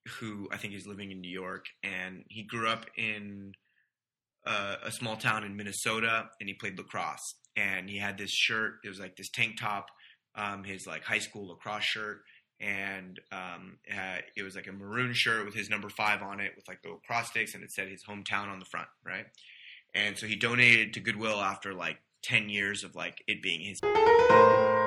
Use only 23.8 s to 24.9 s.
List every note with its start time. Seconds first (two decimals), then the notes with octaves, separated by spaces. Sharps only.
23.83 G#4
23.95 A4
24.06 A#4
24.19 B4
24.29 A2 A#4 C5
24.52 A2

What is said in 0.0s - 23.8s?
who i think is living in new york and he grew up in uh, a small town in minnesota and he played lacrosse. And he had this shirt it was like this tank top um his like high school lacrosse shirt and um, uh, it was like a maroon shirt with his number five on it with like little cross sticks and it said his hometown on the front right? And so he donated to goodwill after like 10 years of like it being his